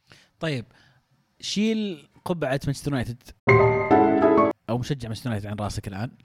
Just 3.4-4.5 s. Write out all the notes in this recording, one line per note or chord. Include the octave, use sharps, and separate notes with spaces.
D#1 A2 G4 C6 C7
D#5 A5
G#3 C#4 E4 A4 E5 F#5
E4 G#4 A4 E5
A3 D5 C#6